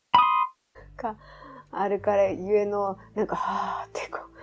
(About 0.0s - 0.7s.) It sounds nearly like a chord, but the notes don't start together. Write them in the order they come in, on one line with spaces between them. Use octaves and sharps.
B5 D#6 C6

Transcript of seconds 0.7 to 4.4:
があるからゆえの、なんか、はーってこ